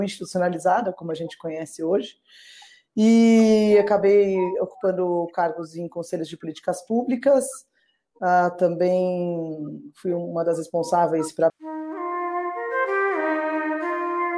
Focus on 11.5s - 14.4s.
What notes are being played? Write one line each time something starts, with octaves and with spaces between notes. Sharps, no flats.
D#4
G4
F4
A#4
C5
G4
D#4
F4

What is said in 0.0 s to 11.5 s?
institucionalizada como a gente conhece hoje, e acabei ocupando cargos em conselhos de políticas públicas, ah, também fui uma das responsáveis para